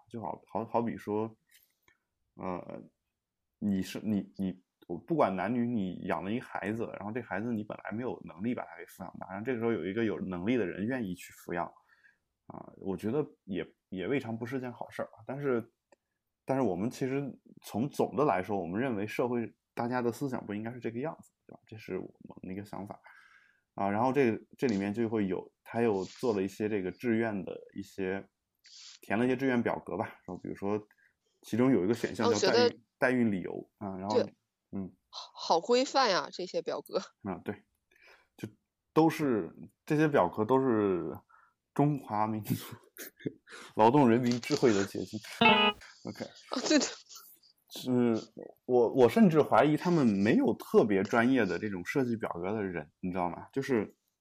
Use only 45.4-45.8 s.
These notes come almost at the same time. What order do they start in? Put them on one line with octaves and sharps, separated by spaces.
A#3 A4 G#3 B4 G#4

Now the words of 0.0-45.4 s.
就好好好比说，呃，你是你你。我不管男女，你养了一孩子，然后这孩子你本来没有能力把他给抚养大，然后这个时候有一个有能力的人愿意去抚养，啊，我觉得也也未尝不是件好事儿啊。但是，但是我们其实从总的来说，我们认为社会大家的思想不应该是这个样子，对吧？这是我们的一个想法啊。然后这这里面就会有他又做了一些这个志愿的一些填了一些志愿表格吧，然后比如说其中有一个选项叫代孕代孕理由啊，然后。嗯，好规范呀，这些表格。啊，对，就都是这些表格都是中华民族劳动人民智慧的结晶。